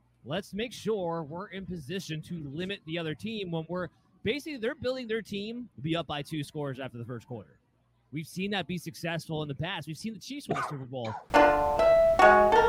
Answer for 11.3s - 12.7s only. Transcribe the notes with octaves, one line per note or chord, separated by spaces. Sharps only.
D3 D4 F4
E5
G#3 F#4
A4 A#4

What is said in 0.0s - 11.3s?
Let's make sure we're in position to limit the other team when we're basically they're building their team to be up by two scores after the first quarter. We've seen that be successful in the past. We've seen the Chiefs win the Super Bowl